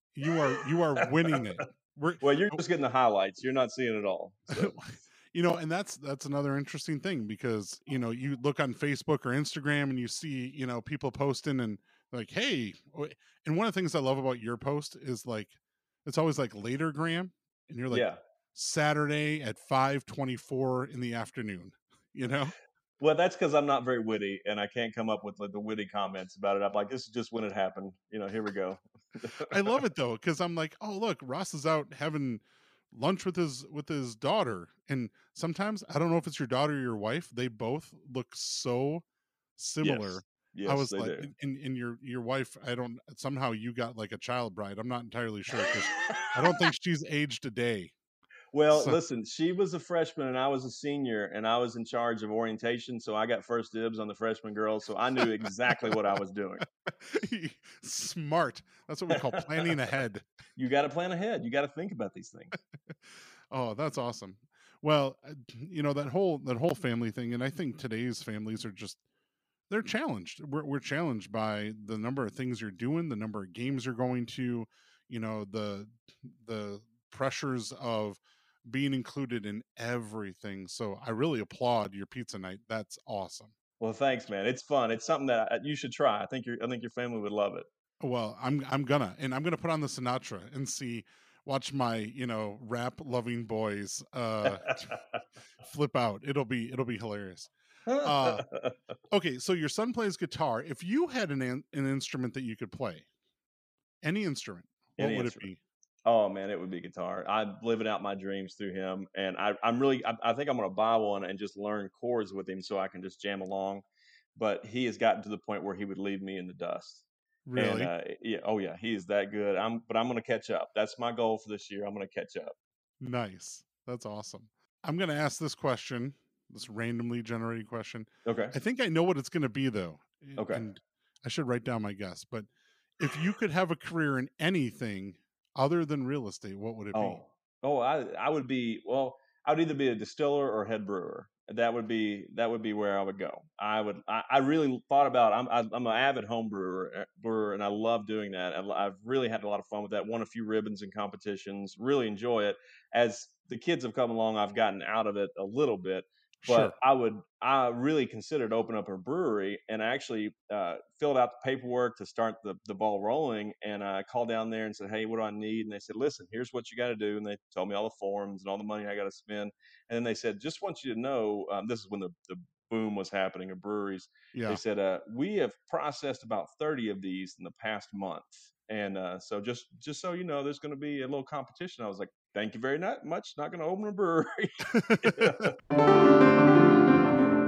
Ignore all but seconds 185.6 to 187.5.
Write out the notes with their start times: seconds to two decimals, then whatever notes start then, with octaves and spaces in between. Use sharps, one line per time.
185.70 D3 D5
185.78 A4
185.87 A3 G4
185.95 F4
186.04 D3 D4
186.21 A3 C4
186.38 D3 D4
186.47 G4
186.55 F3 A3 F4
186.71 D3 F4
186.87 F3 A3 C4
187.04 C3 D4
187.18 A3 C4
187.32 D4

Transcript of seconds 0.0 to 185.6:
You are, you are winning it. We're, well, you're just getting the highlights. You're not seeing it all. So. you know, and that's that's another interesting thing because you know you look on Facebook or Instagram and you see you know people posting and like, hey, and one of the things I love about your post is like it's always like Latergram, and you're like yeah. saturday at 5.24 in the afternoon you know well that's because i'm not very witty and i can't come up with like, the witty comments about it i'm like this is just when it happened you know here we go i love it though because i'm like oh look ross is out having lunch with his with his daughter and sometimes i don't know if it's your daughter or your wife they both look so similar yes. Yes, I was like, in, in your your wife. I don't somehow you got like a child bride. I'm not entirely sure because I don't think she's aged a day. Well, so. listen, she was a freshman and I was a senior, and I was in charge of orientation, so I got first dibs on the freshman girls. So I knew exactly what I was doing. Smart. That's what we call planning ahead. You got to plan ahead. You got to think about these things. oh, that's awesome. Well, uh, you know that whole that whole family thing, and I think today's families are just they're challenged. We're, we're challenged by the number of things you're doing, the number of games you're going to, you know, the the pressures of being included in everything. So I really applaud your pizza night. That's awesome. Well, thanks, man. It's fun. It's something that uh, you should try. I think your I think your family would love it. Well, I'm I'm gonna, and I'm gonna put on the Sinatra and see, watch my you know rap loving boys uh flip out. It'll be it'll be hilarious uh, okay, so your son plays guitar. If you had an an instrument that you could play, any instrument, what any would instrument. it be? Oh man, it would be guitar. I'm living out my dreams through him, and I, am really. I, I, think I'm going to buy one and just learn chords with him so I can just jam along. But he has gotten to the point where he would leave me in the dust. Really? And, uh, yeah. Oh yeah, he is that good. I'm, but I'm going to catch up. That's my goal for this year. I'm going to catch up. Nice. That's awesome. I'm going to ask this question this randomly generated question. Okay. I think I know what it's going to be though. Okay. And I should write down my guess. But if you could have a career in anything other than real estate, what would it oh. be? Oh, I I would be well. I would either be a distiller or head brewer. That would be that would be where I would go. I would. I, I really thought about. I'm I'm an avid home brewer, eh, brewer, and I love doing that. I've really had a lot of fun with that. Won a few ribbons and competitions. Really enjoy it. As the kids have come along, I've gotten out of it a little bit but sure. I would I really considered open up a brewery and I actually uh, filled out the paperwork to start the, the ball rolling and I called down there and said hey what do I need and they said listen here's what you got to do and they told me all the forms and all the money I got to spend and then they said just want you to know um, this is when the, the boom was happening of breweries yeah. they said uh, we have processed about 30 of these in the past month and uh, so just just so you know, there's going to be a little competition. I was like, thank you very much. Not going to open a brewery,